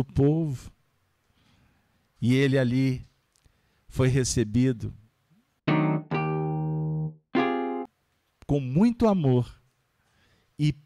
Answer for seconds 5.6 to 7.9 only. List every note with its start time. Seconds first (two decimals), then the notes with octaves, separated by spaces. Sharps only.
5.68 D#3 F#3 A3 C4 D4 D#4
6.11 D#2 G4
7.35 C4 F4 G4 G#4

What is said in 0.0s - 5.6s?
povo. E ele ali foi recebido